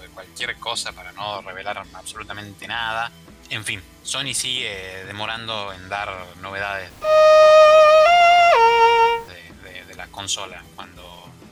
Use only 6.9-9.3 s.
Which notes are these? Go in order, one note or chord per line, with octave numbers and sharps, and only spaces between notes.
D#5
F5
A#4